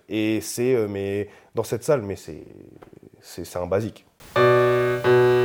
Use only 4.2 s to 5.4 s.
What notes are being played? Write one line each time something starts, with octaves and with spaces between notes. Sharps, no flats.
B2 D5
B2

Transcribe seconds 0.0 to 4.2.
Et c'est, euh, mais dans cette salle, mais c'est, c'est, un basique.